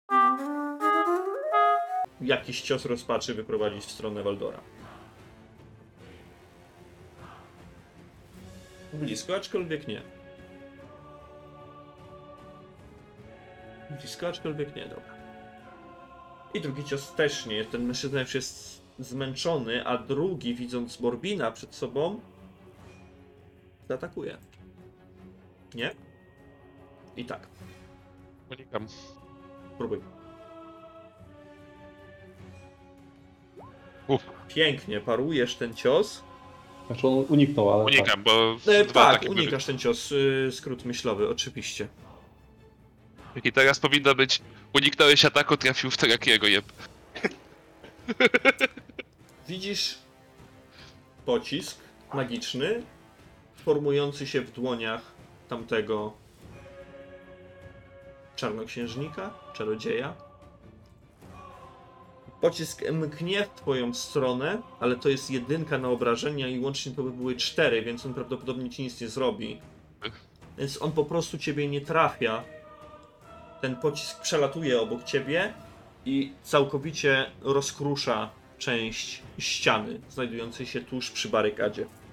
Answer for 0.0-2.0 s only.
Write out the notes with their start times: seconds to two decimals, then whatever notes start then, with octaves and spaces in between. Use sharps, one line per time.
0.10 C4 G4
0.20 B3
0.28 C4
0.37 C#4
0.46 D4
0.81 D#4 G#4
0.93 E4
1.05 F4
1.16 F#4
1.26 G4
1.35 C#5
1.43 D#5
1.52 G#4 F5
1.87 F#5